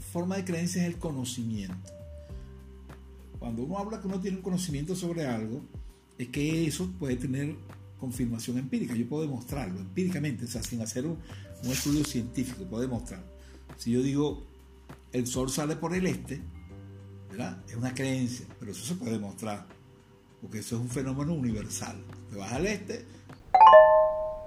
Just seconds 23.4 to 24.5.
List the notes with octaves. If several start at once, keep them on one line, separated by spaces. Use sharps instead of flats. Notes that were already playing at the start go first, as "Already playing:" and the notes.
F#5
A5
C6
D#5